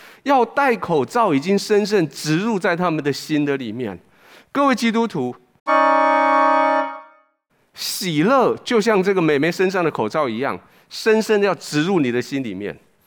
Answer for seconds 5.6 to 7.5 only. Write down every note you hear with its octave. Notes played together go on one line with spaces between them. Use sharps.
C#4 D#4 D5 C#6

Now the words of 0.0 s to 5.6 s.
要戴口罩已经深深植入在他们的心的里面。各位基督徒，